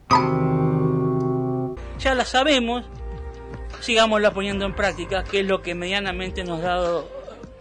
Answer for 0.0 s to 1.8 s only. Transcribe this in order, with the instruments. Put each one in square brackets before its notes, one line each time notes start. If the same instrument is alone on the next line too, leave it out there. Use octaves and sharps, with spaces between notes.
[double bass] E2 D#3 [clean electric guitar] C3 [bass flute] F#4 [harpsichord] A5 B5 D#6